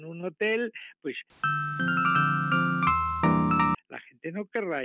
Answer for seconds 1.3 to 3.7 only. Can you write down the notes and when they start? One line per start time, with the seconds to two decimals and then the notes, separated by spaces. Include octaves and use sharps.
1.44 D3 E6 G6
1.79 F3 C4 G6
1.88 F6
1.97 E6
2.05 D6 F6
2.15 D3 E6 G6
2.52 F3 C4 D6 F6
2.83 D6
2.87 E2 C6 E6
3.23 E3 G3 A#3 D4 A#5 D6
3.51 E6
3.59 A#5 D6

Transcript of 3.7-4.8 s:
la gente no querrá